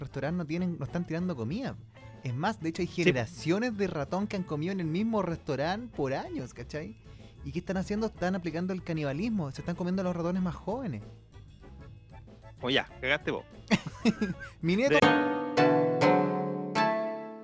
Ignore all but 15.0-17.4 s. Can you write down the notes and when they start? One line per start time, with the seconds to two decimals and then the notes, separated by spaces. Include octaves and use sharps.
15.02 B3 D4 D#4 C#5 D#5 F5
15.57 B2 D3 E3 F#4 A5
16.01 D3 F#3 G#3 C4
16.75 A3 E4 A5